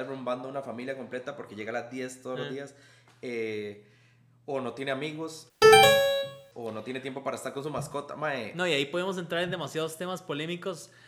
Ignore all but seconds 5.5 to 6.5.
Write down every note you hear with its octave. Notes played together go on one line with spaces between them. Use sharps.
A4
G5
C#5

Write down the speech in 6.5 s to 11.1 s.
o no tiene tiempo para estar con su mascota, mae. No, y ahí podemos entrar en demasiados temas polémicos,